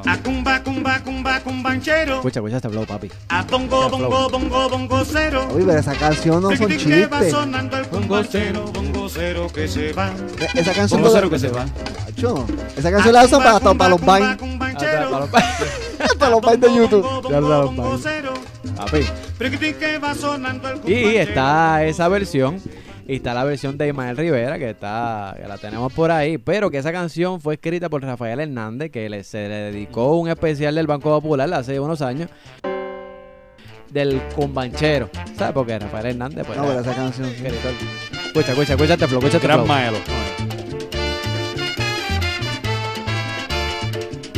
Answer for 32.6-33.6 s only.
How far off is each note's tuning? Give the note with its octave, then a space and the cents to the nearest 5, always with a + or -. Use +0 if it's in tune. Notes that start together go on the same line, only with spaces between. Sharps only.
F#3 +45 C4 +0